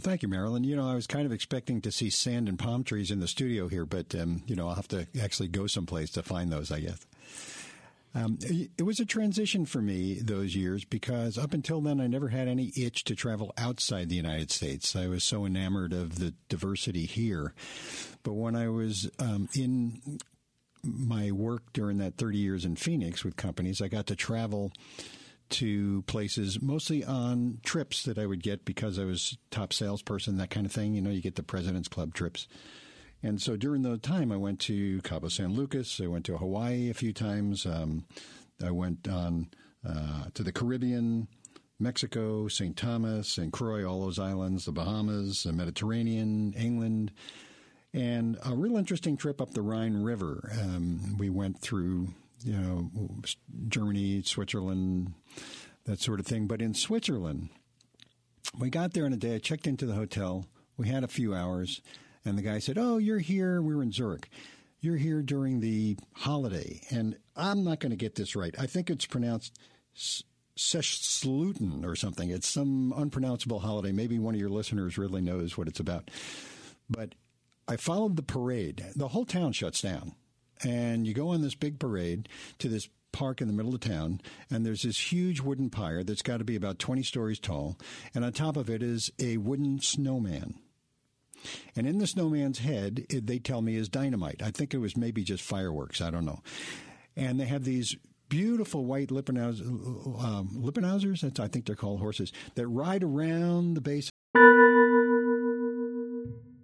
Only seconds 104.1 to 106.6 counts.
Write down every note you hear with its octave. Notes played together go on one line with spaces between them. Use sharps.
B3 A#4 B5 F#6 A6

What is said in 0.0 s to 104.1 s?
thank you, Marilyn. You know, I was kind of expecting to see sand and palm trees in the studio here, but um, you know, I'll have to actually go someplace to find those. I guess. Um, it was a transition for me those years because up until then I never had any itch to travel outside the United States. I was so enamored of the diversity here. But when I was um, in my work during that 30 years in Phoenix with companies, I got to travel to places, mostly on trips that I would get because I was top salesperson, that kind of thing. You know, you get the President's Club trips. And so during the time, I went to Cabo San Lucas. I went to Hawaii a few times. Um, I went on uh, to the Caribbean, Mexico, St. Thomas, St. Croix, all those islands, the Bahamas, the Mediterranean, England, and a real interesting trip up the Rhine River. Um, we went through you know, Germany, Switzerland, that sort of thing. But in Switzerland, we got there in a day. I checked into the hotel. We had a few hours, and the guy said, "Oh, you're here. We were in Zurich. You're here during the holiday." And I'm not going to get this right. I think it's pronounced. Sechsluten or something. It's some unpronounceable holiday. Maybe one of your listeners really knows what it's about. But I followed the parade. The whole town shuts down and you go on this big parade to this park in the middle of town, and there's this huge wooden pyre that's got to be about 20 stories tall, and on top of it is a wooden snowman. And in the snowman's head, it, they tell me, is dynamite. I think it was maybe just fireworks. I don't know. And they have these beautiful white Lippenhaus, um, Lippenhausers, I think they're called horses, that ride around the base